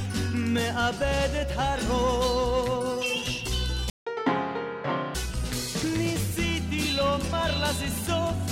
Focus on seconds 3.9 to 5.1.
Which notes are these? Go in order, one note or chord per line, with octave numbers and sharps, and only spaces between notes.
A#4
A4
F#2 C#3 F3 G#3 G#4
A#4
D2 C3 F3 C#5